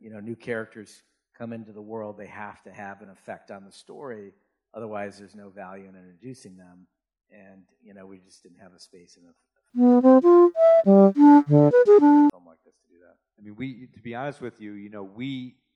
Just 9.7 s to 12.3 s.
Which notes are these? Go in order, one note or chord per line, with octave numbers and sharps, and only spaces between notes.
B3
C4
F4
E5
G3
D4
D3
B4
G#4
D4